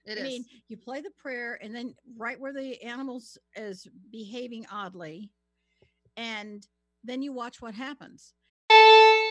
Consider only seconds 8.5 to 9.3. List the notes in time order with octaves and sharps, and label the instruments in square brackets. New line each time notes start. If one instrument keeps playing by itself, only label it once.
[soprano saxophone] A4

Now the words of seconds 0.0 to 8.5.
It I mean, you play the prayer, and then right where the animals is behaving oddly, and then you watch what happens.